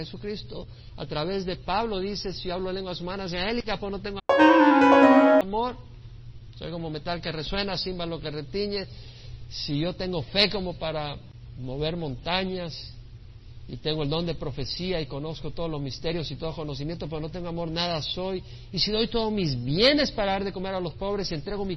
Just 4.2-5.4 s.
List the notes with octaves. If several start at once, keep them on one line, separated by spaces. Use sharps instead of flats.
C#5
D#4 C5
E4
D4
C#4
B4
C#5
C4 D#5
C#4